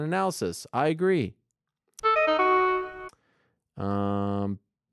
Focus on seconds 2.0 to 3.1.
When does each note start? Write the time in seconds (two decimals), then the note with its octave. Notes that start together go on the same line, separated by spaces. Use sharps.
2.04 A4
2.16 D#5
2.27 D#4
2.39 F#4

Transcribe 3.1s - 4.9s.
Um,